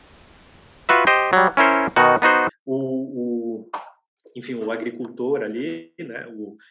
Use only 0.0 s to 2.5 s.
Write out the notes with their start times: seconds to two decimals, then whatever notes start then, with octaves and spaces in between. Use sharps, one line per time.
0.89 F4 F#4 B4 E5
1.07 G4 C5 D#5
1.33 F#3 G3
1.57 C#4 E4 A#4 C5 C#5
1.96 B2 D#3 D#4 F#4
2.22 B3 D#4 F#4 C5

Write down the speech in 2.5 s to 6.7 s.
o, o enfim, o agricultor ali, né, o,